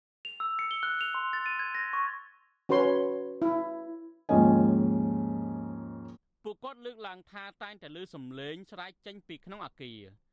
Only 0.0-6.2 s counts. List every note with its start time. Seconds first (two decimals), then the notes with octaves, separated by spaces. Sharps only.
0.25 F7
0.40 E6
0.59 C#7
0.71 G7
0.83 F#6
1.01 F7
1.14 C6
1.33 A6
1.46 D#7
1.59 G#6
1.75 A#6
1.93 C#6
2.69 C#4 F#4 B4 C#5 C6
3.42 E4
4.29 D#2 G#2 F3 C#4 D#5 G#5